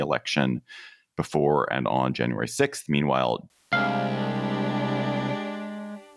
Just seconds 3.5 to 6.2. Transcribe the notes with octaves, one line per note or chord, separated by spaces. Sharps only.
C2 G#3 D4 G4 F5